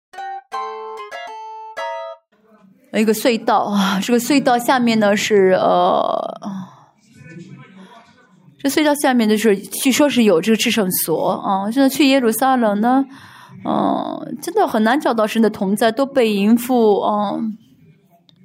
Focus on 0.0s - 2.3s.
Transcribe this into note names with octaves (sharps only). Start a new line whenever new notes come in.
F#4 G5
A3 A4 G5 C6
G#4 C6
C#5 E5 F5 A#5
A4
C#5 E5 A#5 D#6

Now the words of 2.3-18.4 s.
一个隧道啊，这个隧道下面呢是呃，这隧道下面的是据说是有这个智圣所啊。现在去耶路撒冷呢。嗯，真的很难找到神的同在，都被淫妇嗯，